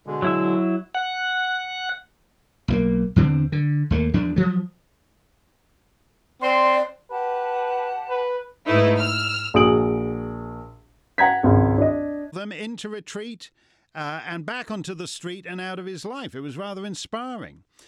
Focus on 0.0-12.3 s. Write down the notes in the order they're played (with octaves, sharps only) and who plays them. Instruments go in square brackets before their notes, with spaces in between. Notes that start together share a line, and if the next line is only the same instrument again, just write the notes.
[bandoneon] B2 D3 G#3
[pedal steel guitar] F#3 E4 E5
[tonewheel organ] F#5
[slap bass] B1 G3 A#3
E2 D3 C4
D3
D#2 A3 A#3
E2 F3 D4
F3 F#3
[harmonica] C4 [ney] D5 [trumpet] C6
[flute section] G4 F#5 A5 [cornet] B4
[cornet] B4
[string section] G#2 A3 D#4 E4 B4
E6 F6
[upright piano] A#1 F#4 G#4 D#6 D7 F#7
F#5 A#5 G#6 B6
G#1 C#2
D4 D#5